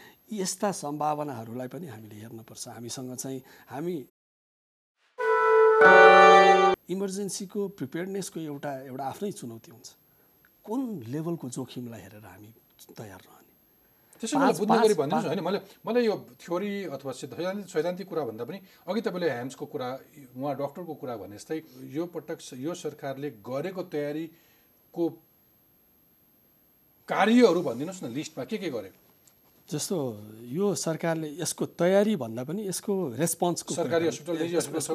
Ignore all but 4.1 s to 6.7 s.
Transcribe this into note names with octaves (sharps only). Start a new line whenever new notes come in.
A4 B4
F#3 G4 D5 F#5